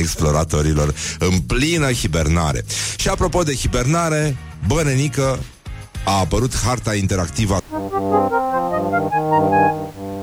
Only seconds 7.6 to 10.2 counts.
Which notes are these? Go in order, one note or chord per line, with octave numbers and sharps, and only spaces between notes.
G2 D#4
G2 G4
C4 G#4
C4 A#4
F3 C5
G2 D#5
D#3 F5
D#3 G#5
G2 A#5
D#3 G#5
G2
G2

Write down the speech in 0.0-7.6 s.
exploratorilor în plină hibernare. Și apropo de hibernare, bănenică a apărut harta interactivă a